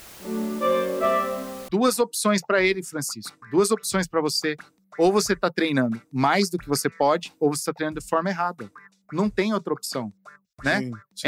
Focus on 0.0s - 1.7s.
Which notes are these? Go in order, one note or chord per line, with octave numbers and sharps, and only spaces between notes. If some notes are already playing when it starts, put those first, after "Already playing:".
F#3 A3 D4
F#3 A#3 C#4 C5 D5
G3 C4 D5 E5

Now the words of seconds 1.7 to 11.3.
duas opções para ele, Francisco. Duas opções para você. Ou você está treinando mais do que você pode, ou você está treinando de forma errada. Não tem outra opção. Né? Sim, sim.